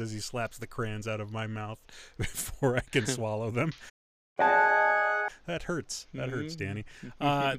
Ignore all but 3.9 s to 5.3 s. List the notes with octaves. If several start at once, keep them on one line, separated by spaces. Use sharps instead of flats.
G#4 D5 D#5 F#5 A5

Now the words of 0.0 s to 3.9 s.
as he slaps the crayons out of my mouth before I can swallow them.